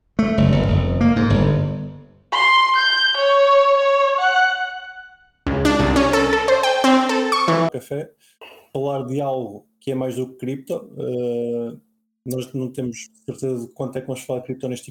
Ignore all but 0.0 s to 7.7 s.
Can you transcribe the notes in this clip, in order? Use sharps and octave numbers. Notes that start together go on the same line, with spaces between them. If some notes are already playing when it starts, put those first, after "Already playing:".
A3
F#1
G1
F1
A#3
G#2
G1
C6
G6
C#5
C#5
F#5
C#2
D4
C2
C#4
A4
A4
C5
G5
C4
A4
C#6
E3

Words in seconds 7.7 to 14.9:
Café, falar de algo que é mais do que cripto. Uh, nós não temos certeza de quanto é que vamos falar de cripto neste